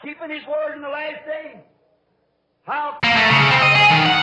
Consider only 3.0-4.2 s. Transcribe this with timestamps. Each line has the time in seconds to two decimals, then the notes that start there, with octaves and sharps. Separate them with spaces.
3.04 A#3
3.17 A3
3.31 C#3
3.51 C4
3.62 D#5
3.75 G#4
3.91 D#3
4.06 F#5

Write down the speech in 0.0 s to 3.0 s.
keeping His word in the last days. How